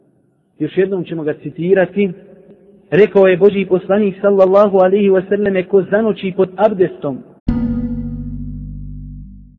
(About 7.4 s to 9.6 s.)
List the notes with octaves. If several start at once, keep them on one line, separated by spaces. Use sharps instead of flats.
G1 A#3 B3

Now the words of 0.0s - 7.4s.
još jednom ćemo ga citirati, rekao je Boži poslanik sallallahu alaihi wasallam, ko zanoči pod abdestom,